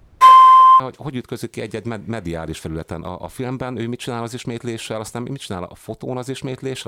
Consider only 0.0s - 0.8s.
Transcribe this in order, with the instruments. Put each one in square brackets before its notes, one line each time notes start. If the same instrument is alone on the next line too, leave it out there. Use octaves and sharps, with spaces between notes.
[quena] C6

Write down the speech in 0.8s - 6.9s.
hogy, hogy ütközik ki egy-egy mediális felületen. A, a filmben ő mit csinál az ismétléssel, aztán mit csinál a fotón az ismétléssel,